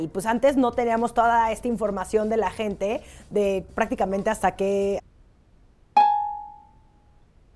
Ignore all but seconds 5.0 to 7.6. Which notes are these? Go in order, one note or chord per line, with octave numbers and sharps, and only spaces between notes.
G#5 A5